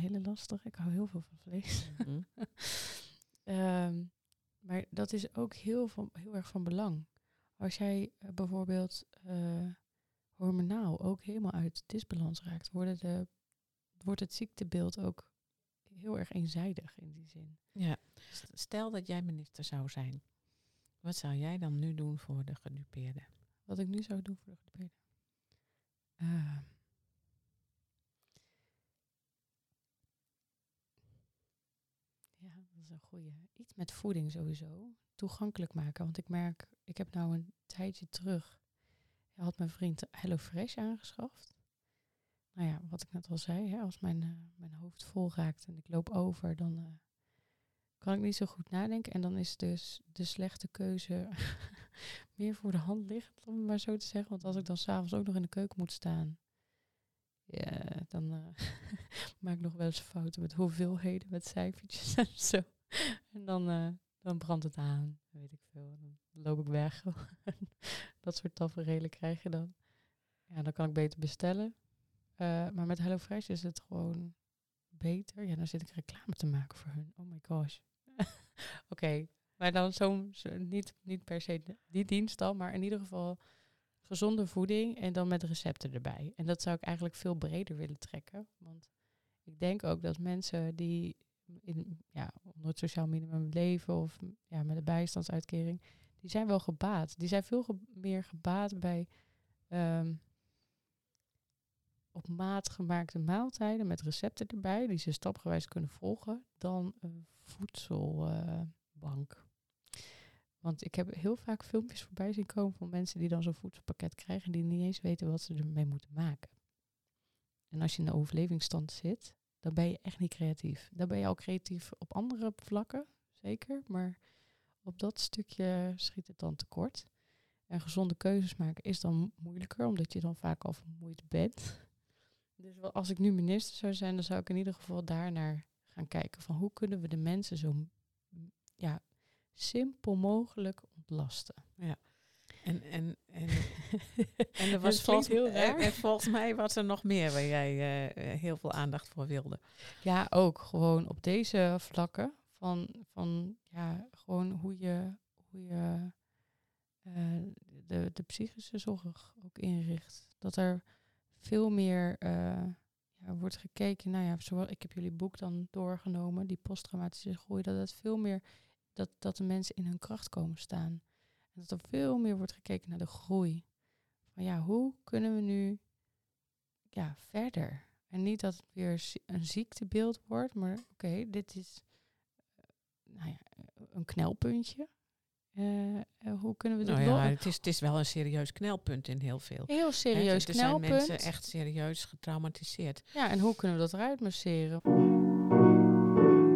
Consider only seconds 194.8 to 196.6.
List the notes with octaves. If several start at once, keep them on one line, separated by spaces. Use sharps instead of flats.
C#3 F#3 A#3 D4
A#2 F#3 A#3 D#4 F#4
E3 A3 D4 F#4 A4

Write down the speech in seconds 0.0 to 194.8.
heel lastig. Ik hou heel veel van vlees. Mhm. Ehm, maar dat is ook heel, van, heel erg van belang. Als jij eh, bijvoorbeeld eh, hormonaal ook helemaal uit disbalans raakt, worden de, wordt het ziektebeeld ook heel erg eenzijdig in die zin. Ja, st- stel dat jij minister zou zijn. Wat zou jij dan nu doen voor de gedupeerden? Wat ik nu zou doen voor de gedupeerden. Ehm. ja, dat is een goede. Iets met voeding sowieso. Toegankelijk maken. Want ik merk, ik heb nou een tijdje terug. Had mijn vriend HelloFresh aangeschaft. Nou ja, wat ik net al zei, hè, als mijn, eh, mijn hoofd vol raakt en ik loop over, dan eh, kan ik niet zo goed nadenken. En dan is dus de slechte keuze meer voor de hand liggend, om het maar zo te zeggen. Want als ik dan s'avonds ook nog in de keuken moet staan, Ja, dan eh, maak ik nog wel eens fouten met hoeveelheden, met cijfertjes en zo. En dan, dan brandt het aan, weet ik veel. Dan loop ik weg. dat soort tafereelen krijg je dan. Ja, dan kan ik beter bestellen. Uh, maar met HelloFresh is het gewoon beter. Ja, dan zit ik reclame te maken voor hun. Oh my gosh. Oké, maar dan zo, niet, niet per se die dienst dan, maar in ieder geval gezonde voeding en dan met recepten erbij. En dat zou ik eigenlijk veel breder willen trekken. Want ik denk ook dat mensen die in, ja, onder het sociaal minimum leven of ja, met een bijstandsuitkering, die zijn wel gebaat. Die zijn veel meer gebaat bij um, op maat gemaakte maaltijden met recepten erbij, die ze stapgewijs kunnen volgen, dan een voedselbank. Want ik heb heel vaak filmpjes voorbij zien komen van mensen die dan zo'n voedselpakket krijgen en die niet eens weten wat ze ermee moeten maken. En als je in de overlevingsstand zit, dan ben je echt niet creatief. Dan ben je al creatief op andere vlakken, zeker. Maar op dat stukje schiet het dan tekort. En gezonde keuzes maken is dan moeilijker, omdat je dan vaak al vermoeid bent. Dus als ik nu minister zou zijn, dan zou ik in ieder geval daarnaar gaan kijken. Van hoe kunnen we de mensen zo ja, simpel mogelijk ontlasten. Ja. En, en, en, en er was volgens, heel raar. En volgens mij was er nog meer waar jij uh, heel veel aandacht voor wilde. Ja, ook gewoon op deze vlakken van, van ja, gewoon hoe je, hoe je uh, de, de psychische zorg ook inricht. Dat er veel meer uh, ja, wordt gekeken. Nou ja, ik heb jullie boek dan doorgenomen, die posttraumatische groei, dat het veel meer dat, dat de mensen in hun kracht komen staan. En dat er veel meer wordt gekeken naar de groei. Van ja, hoe kunnen we nu ja, verder? En niet dat het weer een ziektebeeld wordt, maar oké, dit is uh, nou ja, een knelpuntje. Uh, hoe kunnen we nou ja, het is, het is wel een serieus knelpunt in heel veel. Heel serieus knelpunt. Er zijn mensen echt serieus getraumatiseerd. Ja, en hoe kunnen we dat eruit masseren?